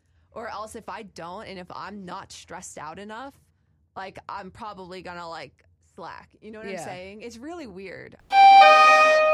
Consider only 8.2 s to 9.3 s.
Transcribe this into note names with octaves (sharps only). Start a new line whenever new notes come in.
G5
D#5